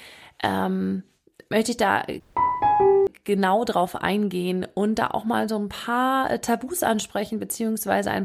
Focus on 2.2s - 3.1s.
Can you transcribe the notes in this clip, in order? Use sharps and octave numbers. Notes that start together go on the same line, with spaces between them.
B5
G#5
G4